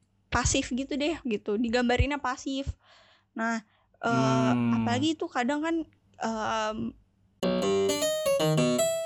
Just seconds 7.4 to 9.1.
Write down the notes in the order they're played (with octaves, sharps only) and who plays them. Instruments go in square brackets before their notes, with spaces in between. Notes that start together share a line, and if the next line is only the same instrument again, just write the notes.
[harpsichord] B1
G2
D4
D#5
C#5
D#3
B2
E5